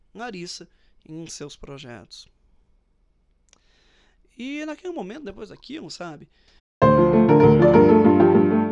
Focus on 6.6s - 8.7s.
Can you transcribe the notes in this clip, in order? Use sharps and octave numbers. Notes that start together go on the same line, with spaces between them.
D2 C5
F3
A3
D3 A#4
D2 A#4
F3 D5
G2 A#4
A3 A4
G2 F4
F3 G4
G2
A3